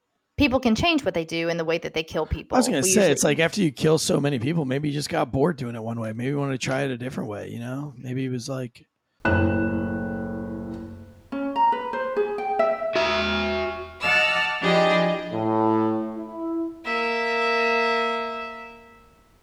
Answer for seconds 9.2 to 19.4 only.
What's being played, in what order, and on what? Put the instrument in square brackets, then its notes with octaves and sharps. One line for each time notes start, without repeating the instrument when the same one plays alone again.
[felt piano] F#1 A2 F#6 E7
[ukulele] C#4
A#5
B4
C5
G#4
G5
E5
[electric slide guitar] F#4 E5
[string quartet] D#5 F#5 A5 D6 E6 F6
F3 D4 E4 G4 G#4 D#5
[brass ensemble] A2
E4
[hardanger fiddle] A#3 E5